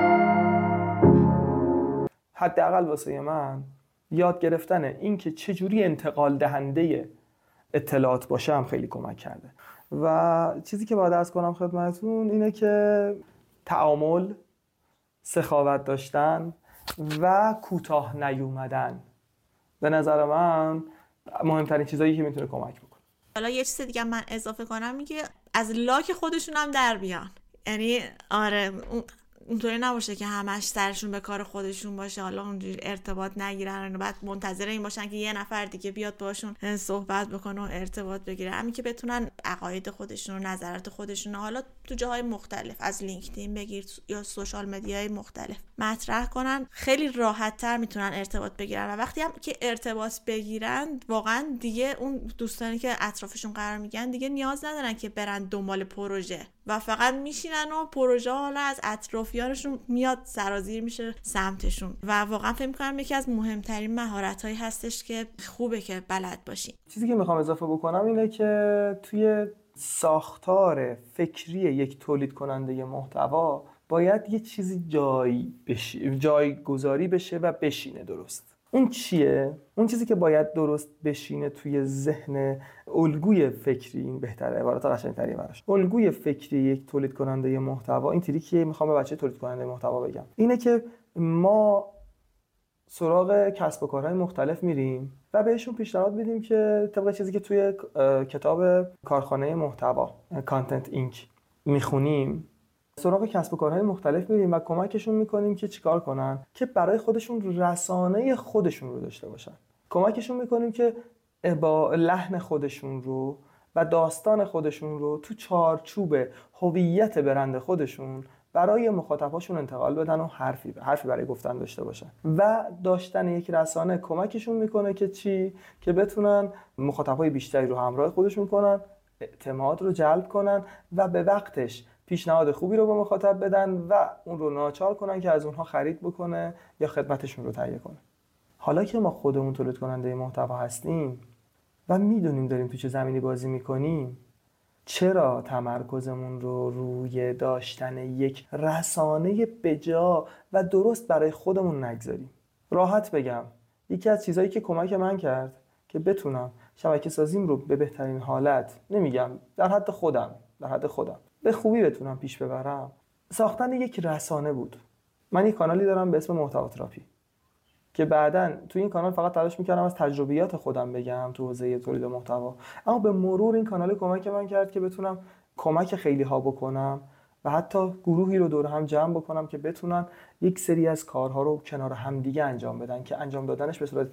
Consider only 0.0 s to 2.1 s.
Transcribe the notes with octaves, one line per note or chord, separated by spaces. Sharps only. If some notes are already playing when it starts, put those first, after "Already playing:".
Already playing: G#2 F3 F5
F2 C#3 F3 G#3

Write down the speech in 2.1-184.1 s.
حداقل واسه من یاد گرفتن اینکه چجوری انتقال دهنده اطلاعات باشم خیلی کمک کرده. و چیزی که باید ارز کنم خدمتون اینه که تعامل سخاوت داشتن و کوتاه نیومدن. به نظر من مهمترین چیزایی که می‌تونه کمک بکنه. حالا یه چیز دیگه من اضافه کنم میگه از لاک خودشون هم در بیان. یعنی آره اونطوری نباشه که همش سرشون به کار خودشون باشه حالا اونجوری ارتباط نگیرن و بعد منتظر این باشن که یه نفر دیگه بیاد باشون صحبت بکنه و ارتباط بگیره. همین که بتونن عقاید خودشون و نظرات خودشون حالا تو جاهای مختلف از لینکدین بگیر یا سوشال مدیای مختلف مطرح کنن خیلی راحت تر می‌تونن ارتباط بگیرن. و وقتی هم که ارتباط بگیرن واقعا دیگه اون دوستانی که اطرافشون قرار میگن دیگه نیاز ندارن که برن دنبال پروژه. و فقط میشینن و پروژه حالا از اطرافیانشون میاد سرازیر میشه سمتشون. و واقعا فکر می‌کنم یکی از مهمترین مهارت هایی هستش که خوبه که بلد باشین چیزی که می‌خوام اضافه بکنم اینه که توی ساختار فکری یک تولید کننده محتوا باید یه چیزی جای بشی... جایگذاری بشه و بشینه درست. اون چیه؟ اون چیزی که باید درست بشینه توی ذهن الگوی فکری این بهتره عبارت قشنگتری براش. الگوی فکری یک تولید کننده محتوا این تریکیه می‌خوام به بچه تولید کننده محتوا بگم. اینه که ما سراغ کسب و کارهای مختلف میریم و بهشون پیشنهاد میدیم که طبق چیزی که توی کتاب کارخانه محتوا کانتنت اینک می‌خونیم سراغ کسب و کارهای مختلف میریم و کمکشون می‌کنیم که چیکار کنن که برای خودشون رسانه خودشون رو داشته باشن. کمکشون می‌کنیم که با لحن خودشون رو و داستان خودشون رو تو چارچوب هویت برند خودشون برای مخاطباشون انتقال بدن و حرفی حرفی برای گفتن داشته باشن. و داشتن یک رسانه کمکشون می‌کنه که چی؟ که بتونن مخاطبای بیشتری رو همراه خودشون کنن اعتماد رو جلب کنن و به وقتش پیشنهاد خوبی رو به مخاطب بدن و اون رو ناچار کنن که از اونها خرید بکنه یا خدمتشون رو تهیه کنه. حالا که ما خودمون تولید کننده محتوا هستیم و می‌دونیم داریم تو چه زمینی بازی می‌کنیم چرا تمرکزمون رو روی داشتن یک رسانه بجا و درست برای خودمون نگذاریم؟ راحت بگم یکی از چیزهایی که کمک من کرد که بتونم شبکه سازیم رو به بهترین حالت نمیگم در حد خودم در حد خودم به خوبی بتونم پیش ببرم. ساختن یک رسانه بود. من یک کانالی دارم به اسم محتوا تراپی که بعدا تو این کانال فقط تلاش می‌کردم از تجربیات خودم بگم تو حوزه تولید محتوا. اما به مرور این کانال کمک من کرد که بتونم کمک خیلی ها بکنم و حتی گروهی رو دور هم جمع بکنم که بتونن یک سری از کارها رو کنار هم دیگه انجام بدن که انجام دادنش به صورت